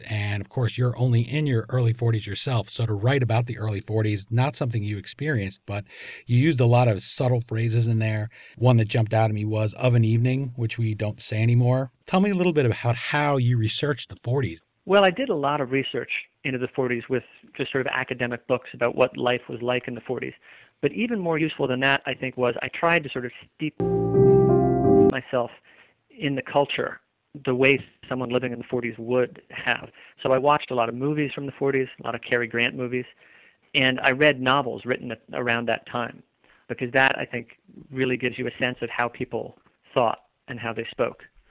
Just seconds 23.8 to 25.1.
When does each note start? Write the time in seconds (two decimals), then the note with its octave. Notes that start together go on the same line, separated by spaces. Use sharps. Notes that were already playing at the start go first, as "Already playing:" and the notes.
Already playing: A#1 A#2 F3 G4
24.14 C2 C3 F3 G4
24.49 F4
24.84 G#1 G#2 F3 G4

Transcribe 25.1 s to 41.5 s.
myself in the culture the way someone living in the 40s would have. So I watched a lot of movies from the 40s, a lot of Cary Grant movies, and I read novels written at, around that time because that I think really gives you a sense of how people thought and how they spoke,